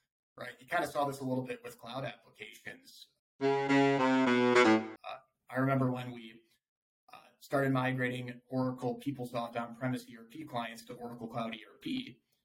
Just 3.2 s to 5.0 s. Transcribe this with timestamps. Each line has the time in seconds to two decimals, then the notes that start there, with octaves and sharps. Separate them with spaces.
3.41 C#3
3.69 C#3
3.98 C3
4.25 B2
4.54 B2
4.64 A2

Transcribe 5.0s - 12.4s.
Uh, I remember when we uh, started migrating Oracle PeopleSoft on-premise ERP clients to Oracle Cloud ERP,